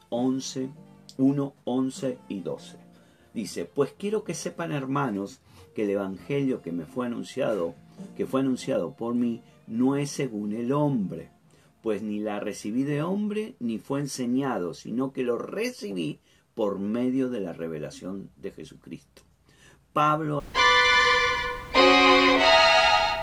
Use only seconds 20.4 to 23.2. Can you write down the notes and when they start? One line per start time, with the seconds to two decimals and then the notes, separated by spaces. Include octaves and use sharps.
20.55 B4 B5 C6 D6 F#6 A6
21.72 C#4 F#4 C5 C6 D#6 D7
22.37 E5 F#5 G#5 A#5 D#6 F6